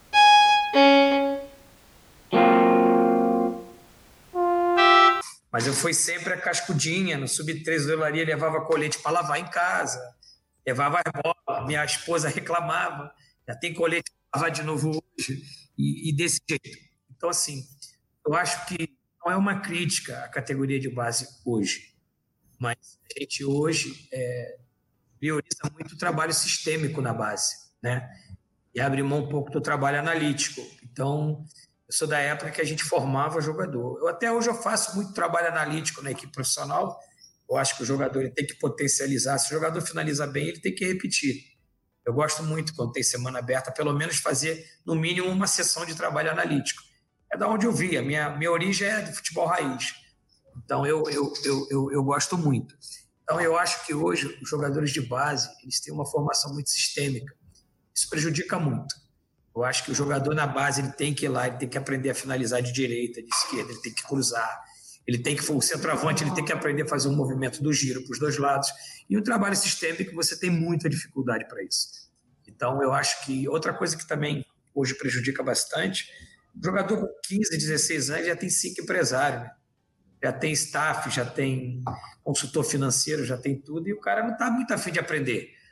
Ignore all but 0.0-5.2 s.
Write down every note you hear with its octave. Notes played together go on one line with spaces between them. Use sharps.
G#5
C#4
F#3 A#3 C4 F4
F4
G4 E5